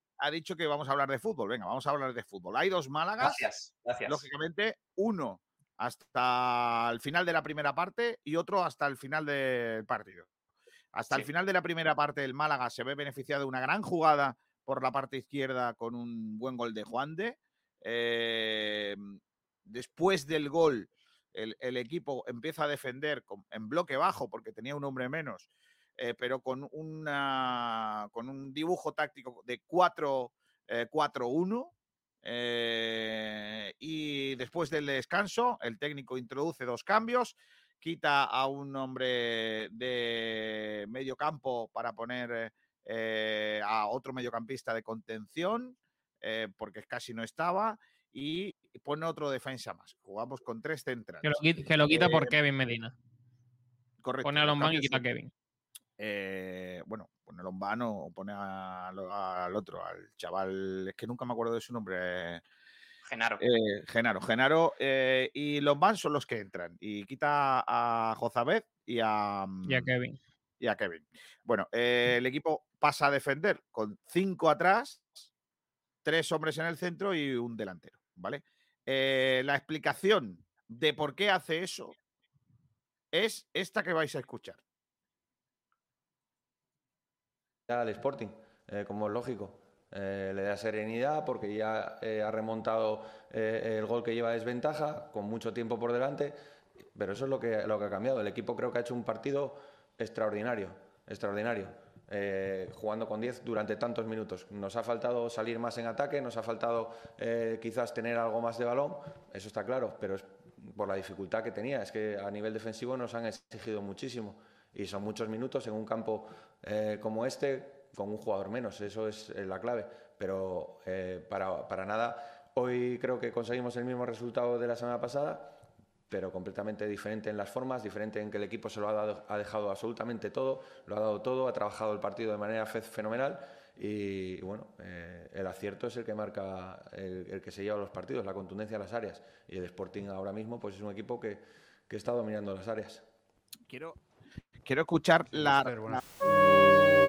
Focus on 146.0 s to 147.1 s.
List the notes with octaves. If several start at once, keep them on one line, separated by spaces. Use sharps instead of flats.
G2 D#3 G3 C#5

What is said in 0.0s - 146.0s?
Ha dicho que vamos a hablar de fútbol. Venga, vamos a hablar de fútbol. Hay dos Málagas, Gracias, gracias. lógicamente, uno hasta el final de la primera parte y otro hasta el final del partido. Hasta el final de la primera parte, el Málaga se ve beneficiado de una gran jugada por la parte izquierda con un buen gol de Juan de. Eh, después del gol, el, el equipo empieza a defender en bloque bajo porque tenía un hombre menos, eh, pero con, una, con un dibujo táctico de 4 eh, 4-1. eh, y después del descanso, el técnico introduce dos cambios, quita a un hombre de medio campo para poner eh, a otro mediocampista de contención, eh, porque casi no estaba, y pone otro defensa más. Jugamos con tres centrales. Que lo, quita, que lo quita por Kevin Medina. Correcto. Pone a Lombán y quita a Kevin. Eh, bueno, pone a Lombano o pone a al otro, al chaval, es que nunca me acuerdo de su nombre. eh, Genaro. eh, Genaro. Genaro eh, y Lombán son los que entran. Y quita a Jozabed y a, Y a Kevin. y a Kevin. Bueno, eh, el equipo pasa a defender con cinco atrás, tres hombres en el centro y un delantero. ¿Vale? Eh, la explicación de por qué hace eso es esta que vais a escuchar. Al Sporting, eh, como es lógico. Eh, le da serenidad porque ya eh, ha remontado el gol que lleva desventaja con mucho tiempo por delante, pero eso es lo que, lo que ha cambiado. El equipo creo que ha hecho un partido extraordinario, extraordinario, jugando con 10 durante tantos minutos. Nos ha faltado salir más en ataque, nos ha faltado quizás tener algo más de balón, eso está claro, pero es por la dificultad que tenía. Es que a nivel defensivo nos han exigido muchísimo y son muchos minutos en un campo eh, como este con un jugador menos, eso es eh, la clave. Pero eh, para, para nada, hoy creo que conseguimos el mismo resultado de la semana pasada, pero completamente diferente en las formas, diferente en que el equipo se lo ha, dado, ha dejado absolutamente todo, lo ha dado todo, ha trabajado el partido de manera fe- fenomenal y bueno, eh, el acierto es el que marca, el, el que se lleva los partidos, la contundencia de las áreas. Y el Sporting ahora mismo pues es un equipo que, que está dominando las áreas. Quiero, quiero escuchar la,